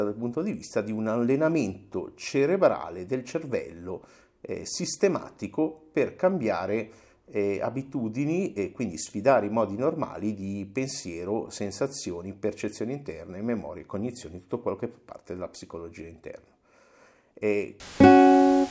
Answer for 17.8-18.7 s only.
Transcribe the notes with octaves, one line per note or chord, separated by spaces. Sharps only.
C#4 F#4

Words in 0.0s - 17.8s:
dal punto di vista di un allenamento cerebrale del cervello eh, sistematico per cambiare eh, abitudini e quindi sfidare i modi normali di pensiero, sensazioni, percezioni interne, memorie, cognizioni, tutto quello che fa parte della psicologia interna. E